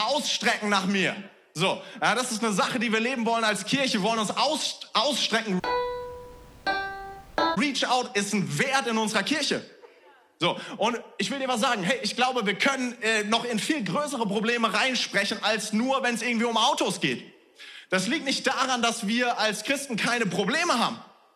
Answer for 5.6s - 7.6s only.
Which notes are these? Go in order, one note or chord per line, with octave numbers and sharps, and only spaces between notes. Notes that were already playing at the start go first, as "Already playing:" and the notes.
B4
G4
E4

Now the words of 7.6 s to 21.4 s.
Reach out ist ein Wert in unserer Kirche. So, und ich will dir was sagen, hey, ich glaube, wir können äh, noch in viel größere Probleme reinsprechen, als nur, wenn es irgendwie um Autos geht. Das liegt nicht daran, dass wir als Christen keine Probleme haben.